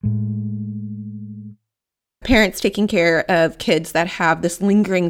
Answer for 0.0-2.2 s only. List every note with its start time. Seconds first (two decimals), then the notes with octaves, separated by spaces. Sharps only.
0.03 A2 G#3